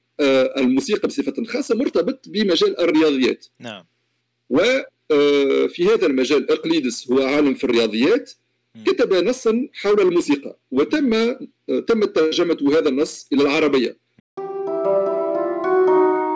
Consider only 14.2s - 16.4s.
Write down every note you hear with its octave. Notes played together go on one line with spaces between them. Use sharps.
G4
E4
G3
E4
F4
F#4
D#4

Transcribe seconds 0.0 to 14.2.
الموسيقى بصفة خاصة مرتبط بمجال الرياضيات. نعم. وفي آه، هذا المجال إقليدس هو عالم في الرياضيات كتب نصا حول الموسيقى وتم آه، تمت ترجمة هذا النص إلى العربية.